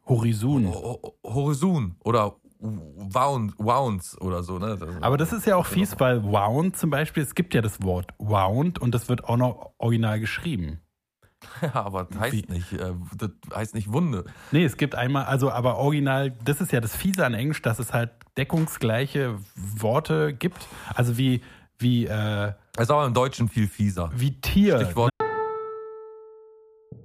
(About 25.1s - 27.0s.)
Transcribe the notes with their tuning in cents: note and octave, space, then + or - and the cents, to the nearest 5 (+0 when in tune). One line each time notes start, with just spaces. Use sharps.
A4 -5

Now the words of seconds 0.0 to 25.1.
Horizon. Ho- Ho- Horizon oder Wound, Wounds oder so, ne? Das- Aber das ist ja auch fies, weil Wound zum Beispiel, es gibt ja das Wort Wound und das wird auch noch original geschrieben. Ja, aber das heißt Wie? nicht, äh, das heißt nicht Wunde. Nee, es gibt einmal, also aber original, das ist ja das Fiese an Englisch, dass es halt deckungsgleiche Worte gibt. Also wie, wie, äh, Das ist aber im Deutschen viel fieser. wie Tier, Stichwort.